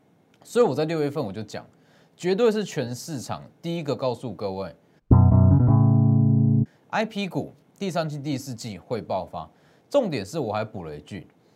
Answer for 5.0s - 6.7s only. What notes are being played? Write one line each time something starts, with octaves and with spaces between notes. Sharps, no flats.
F#2 B2
F#2 B2
C#3
B2
A2 C#3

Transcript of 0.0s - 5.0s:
所以我在六月份我就讲，绝对是全市场第一个告诉各位